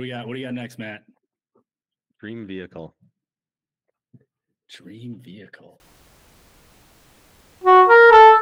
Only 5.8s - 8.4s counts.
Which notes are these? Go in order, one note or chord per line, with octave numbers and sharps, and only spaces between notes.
F#4
A#4
A4